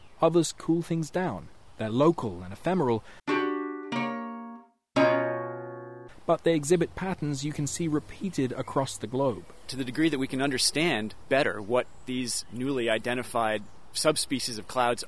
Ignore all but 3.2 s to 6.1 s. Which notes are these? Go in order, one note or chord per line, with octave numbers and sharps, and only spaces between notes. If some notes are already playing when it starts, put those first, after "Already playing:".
D4 F#4 G4
A#3 C#5
B2 C#4 F4 C#5 D#5 A#5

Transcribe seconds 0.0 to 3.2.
others cool things down. They're local and ephemeral,